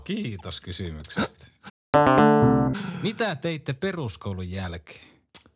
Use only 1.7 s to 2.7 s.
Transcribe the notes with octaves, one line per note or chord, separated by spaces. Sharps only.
D3 D4
C3
D3 A3
C2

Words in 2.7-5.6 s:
Mitä teitte peruskoulun jälkeen?